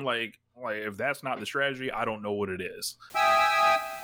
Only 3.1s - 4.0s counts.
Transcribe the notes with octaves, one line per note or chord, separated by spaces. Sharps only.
E5 G5 G#5 D#6 E6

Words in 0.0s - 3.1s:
like like if that's not the strategy, I don't know what it is.